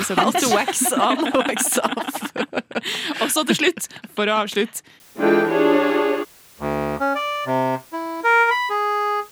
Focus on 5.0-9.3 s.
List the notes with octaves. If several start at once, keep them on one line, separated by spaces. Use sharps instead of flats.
E3 G#3 D4 F4 A4 G5
D4 F4 G4 G#4 C#5
D2
C#4
D5
C3
E4
A#4
B5
G#4